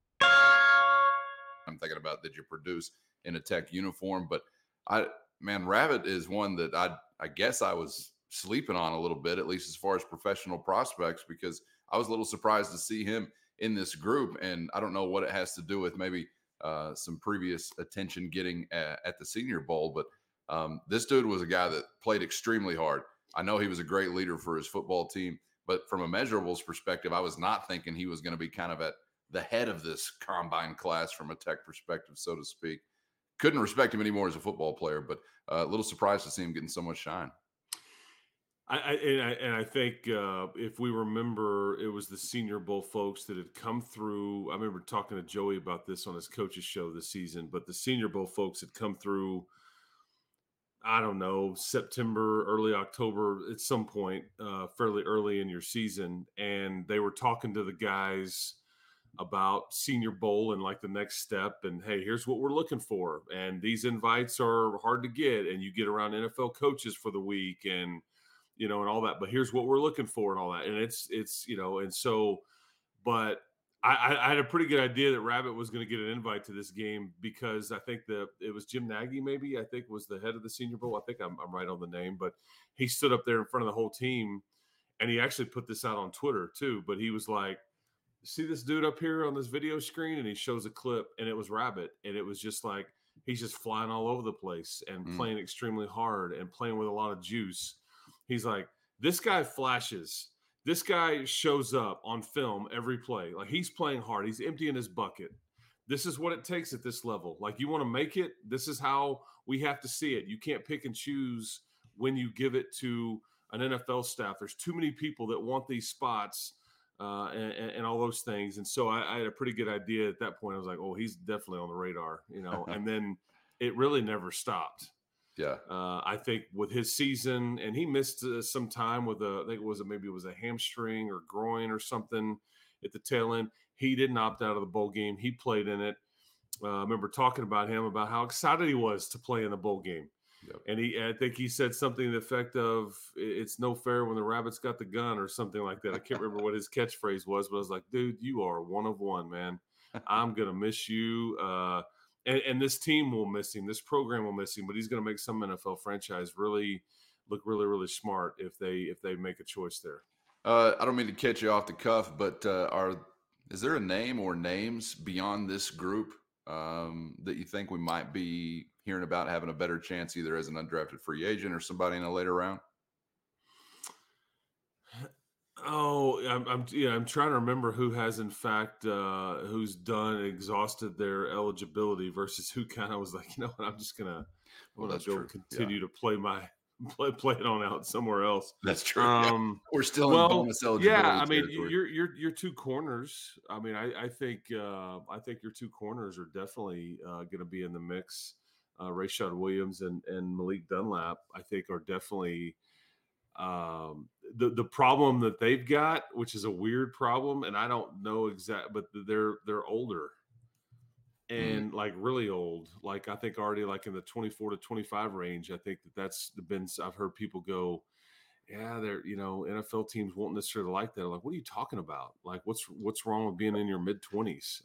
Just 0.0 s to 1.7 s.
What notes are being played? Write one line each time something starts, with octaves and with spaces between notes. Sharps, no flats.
C#5 F5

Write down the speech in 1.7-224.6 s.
I'm thinking about did you produce in a tech uniform? But I, man, Rabbit is one that I, I guess I was sleeping on a little bit, at least as far as professional prospects, because I was a little surprised to see him in this group. And I don't know what it has to do with maybe uh, some previous attention getting at, at the Senior Bowl, but Um, this dude was a guy that played extremely hard. I know he was a great leader for his football team, but from a measurables perspective, I was not thinking he was going to be kind of at the head of this combine class from a tech perspective, so to speak. Couldn't respect him anymore as a football player, but uh, a little surprised to see him getting so much shine. I, I, and I and I think uh, if we remember, it was the Senior Bowl folks that had come through. I remember talking to Joey about this on his coach's show this season. But the Senior Bowl folks had come through. I don't know September, early October, at some point, uh, fairly early in your season, and they were talking to the guys about Senior Bowl and like the next step. And hey, here's what we're looking for. And these invites are hard to get, and you get around NFL coaches for the week and you know, and all that. But here's what we're looking for and all that. And it's it's you know, and so, but I, I had a pretty good idea that Rabbit was going to get an invite to this game because I think the it was Jim Nagy maybe I think was the head of the Senior Bowl. I think I'm, I'm right on the name, but he stood up there in front of the whole team, and he actually put this out on Twitter too. But he was like, "See this dude up here on this video screen?" And he shows a clip, and it was Rabbit, and it was just like he's just flying all over the place and mm. playing extremely hard and playing with a lot of juice He's like, this guy flashes. This guy shows up on film every play. Like he's playing hard. He's emptying his bucket. This is what it takes at this level. Like you want to make it, this is how we have to see it. You can't pick and choose when you give it to an NFL staff. There's too many people that want these spots uh, and, and, all those things. And so I, I, had a pretty good idea at that point. I was like, oh, he's definitely on the radar, you know. and then it really never stopped. Yeah, uh, I think with his season, and he missed uh, some time with a, I think it was a, maybe it was a hamstring or groin or something at the tail end. He didn't opt out of the bowl game. He played in it. Uh, I remember talking about him about how excited he was to play in the bowl game. Yep. And he, I think he said something to the effect of "It's no fair when the rabbits got the gun" or something like that. I can't remember what his catchphrase was, but I was like, "Dude, you are one of one, man. I'm gonna miss you." Uh, and, and this team will miss him. This program will miss him, but he's going to make some NFL franchise really look really really smart if they if they make a choice there. Uh, I don't mean to catch you off the cuff, but uh, are is there a name or names beyond this group um, that you think we might be hearing about having a better chance either as an undrafted free agent or somebody in a later round? Oh, I'm, I'm yeah, I'm trying to remember who has in fact uh, who's done exhausted their eligibility versus who kind of was like, you know what, I'm just gonna, well, that's go true. continue yeah. to play my play play it on out somewhere else. That's true. Um, yeah. We're still well, in bonus eligibility. Yeah, I mean, your your your two corners. I mean, I, I think uh, I think your two corners are definitely uh, going to be in the mix. Uh, Rayshad Williams and and Malik Dunlap, I think, are definitely um, the the problem that they've got, which is a weird problem, and I don't know exact, but they're they're older and mm like really old. Like I think already like in the twenty four to twenty five range. I think that that's been. I've heard people go, yeah, they're you know NFL teams won't necessarily like that. like, what are you talking about? Like, what's what's wrong with being in your mid twenties?